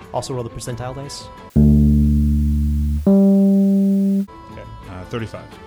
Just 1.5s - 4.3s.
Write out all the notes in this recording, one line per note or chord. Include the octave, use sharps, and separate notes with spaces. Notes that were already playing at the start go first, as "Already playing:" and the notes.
D2
G3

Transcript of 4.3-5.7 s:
Okay, uh, 35.